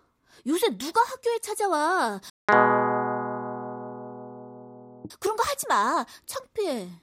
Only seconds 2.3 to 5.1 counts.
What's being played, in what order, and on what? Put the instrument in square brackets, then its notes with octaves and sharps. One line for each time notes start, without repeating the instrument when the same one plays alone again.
[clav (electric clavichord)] B2 G#3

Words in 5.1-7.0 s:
그런 거 하지 마. 창피해.